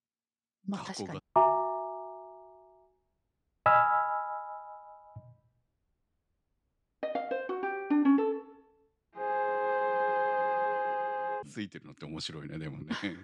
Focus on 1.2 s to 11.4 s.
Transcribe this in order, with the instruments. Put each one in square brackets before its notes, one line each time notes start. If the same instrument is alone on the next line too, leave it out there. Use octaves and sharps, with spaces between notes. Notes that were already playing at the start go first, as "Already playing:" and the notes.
[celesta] F#4 E5 G#5 A#5 D6
[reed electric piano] D#5 G#5 B5 E6 F6
[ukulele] D#5
F5
C5
F#4
G4
D4
C#4
A4
[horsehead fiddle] G#4 C5